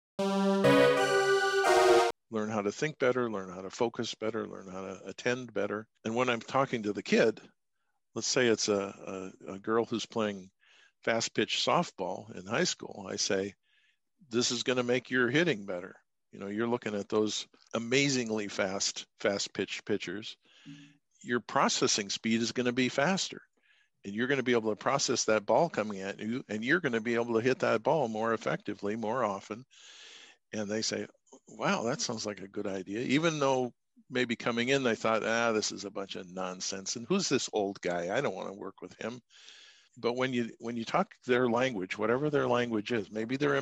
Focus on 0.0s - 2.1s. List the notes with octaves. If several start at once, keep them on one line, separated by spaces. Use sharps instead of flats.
G3
C#3 B4 C#5 D#5
G4 F#6
F4 F#4 A#4 D#5 F5 G5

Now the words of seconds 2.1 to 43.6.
learn how to think better, learn how to focus better, learn how to attend better. And when I'm talking to the kid, let's say it's a, a, a girl who's playing fast pitch softball in high school, I say, this is going to make your hitting better. You know, you're looking at those amazingly fast, fast pitch pitchers. Mm-hmm. Your processing speed is going to be faster and you're going to be able to process that ball coming at you and you're going to be able to hit that ball more effectively more often. And they say wow that sounds like a good idea. Even though maybe coming in they thought ah this is a bunch of nonsense and who's this old guy? I don't want to work with him. But when you when you talk their language whatever their language is maybe they're a